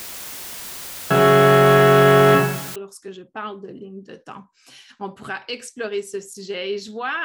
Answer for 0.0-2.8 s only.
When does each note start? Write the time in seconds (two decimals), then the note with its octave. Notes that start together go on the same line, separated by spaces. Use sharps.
1.11 C#3 F#3 G#4 E5